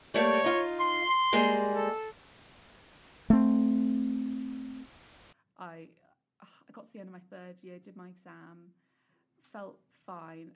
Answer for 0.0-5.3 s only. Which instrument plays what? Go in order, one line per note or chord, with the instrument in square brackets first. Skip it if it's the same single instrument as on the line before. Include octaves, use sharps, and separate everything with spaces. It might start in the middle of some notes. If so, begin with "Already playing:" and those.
[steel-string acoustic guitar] G3 A3 A#3 [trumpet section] C#5
[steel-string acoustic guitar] D#4 F4
[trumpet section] C6
[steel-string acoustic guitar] G3 G#3 A#3
[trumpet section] A4
[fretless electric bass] A3 C4